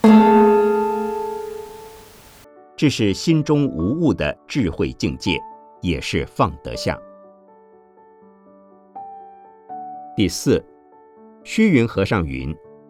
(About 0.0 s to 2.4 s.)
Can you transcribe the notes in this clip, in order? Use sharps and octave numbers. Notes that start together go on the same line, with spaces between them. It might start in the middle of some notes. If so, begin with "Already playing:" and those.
A3 G#4 A4 F5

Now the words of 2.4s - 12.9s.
这是心中无物的智慧境界，也是放得下。第四，虚云和尚云